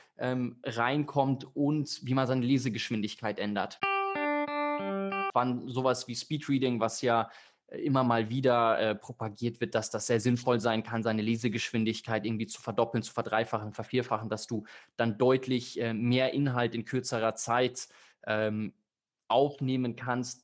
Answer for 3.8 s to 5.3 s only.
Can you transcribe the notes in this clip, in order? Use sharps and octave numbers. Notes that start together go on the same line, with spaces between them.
G4
D4
D4
G3
G4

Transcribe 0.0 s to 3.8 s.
ähm, reinkommt und wie man seine Lesegeschwindigkeit ändert.